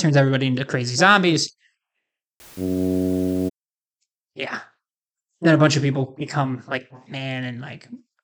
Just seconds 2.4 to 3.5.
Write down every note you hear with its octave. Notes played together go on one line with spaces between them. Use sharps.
F#2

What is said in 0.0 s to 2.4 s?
Turns everybody into crazy zombies.